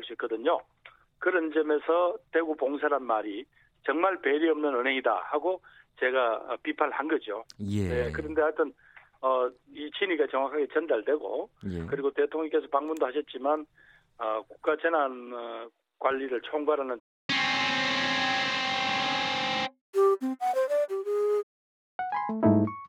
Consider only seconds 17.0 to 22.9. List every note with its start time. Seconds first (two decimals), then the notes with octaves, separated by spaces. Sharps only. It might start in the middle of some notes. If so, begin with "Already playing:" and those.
17.30 C4 C#4
19.94 G4
20.21 C4
20.40 F#5
20.55 C5
20.69 D5
20.90 G4
21.05 G#4
21.99 F#5
22.12 G#5 B5 C6
22.29 A3
22.43 G#2 G3 A3 D#4 E4
22.67 C#6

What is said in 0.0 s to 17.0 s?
수 있거든요. 그런 점에서 대구 봉쇄란 말이 정말 배리 없는 은행이다 하고 제가 비판을 한 거죠. 예. 네, 그런데 하여튼 어, 이 진위가 정확하게 전달되고 예. 그리고 대통령께서 방문도 하셨지만 어, 국가 재난 어, 관리를 총괄하는